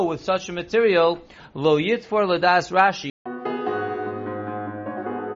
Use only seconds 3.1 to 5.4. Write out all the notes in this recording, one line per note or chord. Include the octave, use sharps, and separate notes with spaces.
B3 F#4
B3 G#4
G#2 F#4
G#2
G#2
G#2
G#2
G#2
G#2 C#5
F#4
B3 G#4
A4